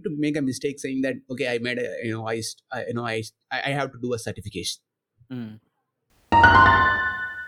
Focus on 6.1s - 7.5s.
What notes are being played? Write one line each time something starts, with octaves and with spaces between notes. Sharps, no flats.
A#5
F#6
C6
A6